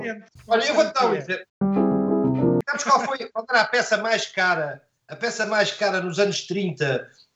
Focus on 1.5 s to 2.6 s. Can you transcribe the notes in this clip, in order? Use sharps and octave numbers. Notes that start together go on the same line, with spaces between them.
G3
C4 E4 G#4
G3
C4 E4 G#4
C3
F3 A#3 D4